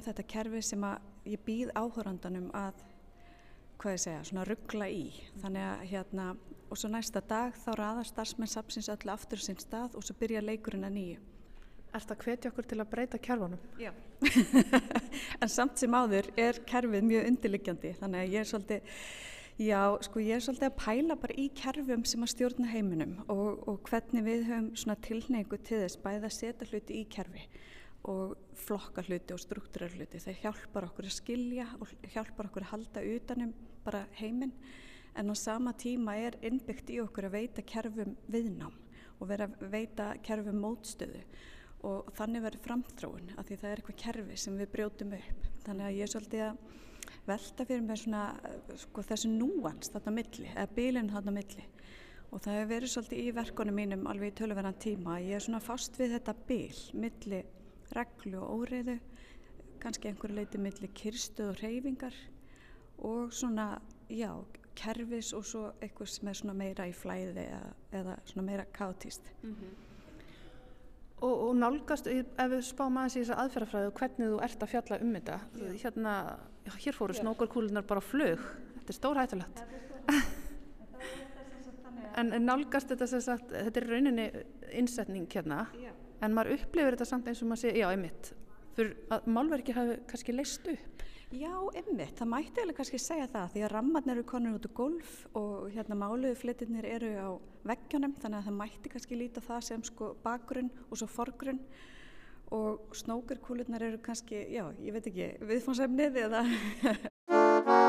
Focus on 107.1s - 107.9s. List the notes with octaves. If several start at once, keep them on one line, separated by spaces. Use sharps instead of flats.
A3 D4 F4
A#3 C#4 F#4